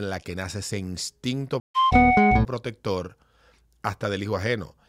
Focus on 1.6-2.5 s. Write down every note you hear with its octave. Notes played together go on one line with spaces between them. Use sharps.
C6
D#1 B3 F#5
G#3
B1 A2